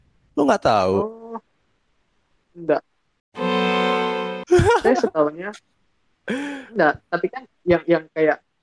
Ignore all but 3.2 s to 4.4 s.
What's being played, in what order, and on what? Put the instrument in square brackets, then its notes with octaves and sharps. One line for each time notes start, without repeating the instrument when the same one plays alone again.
[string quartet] F#3 B3 A4 C5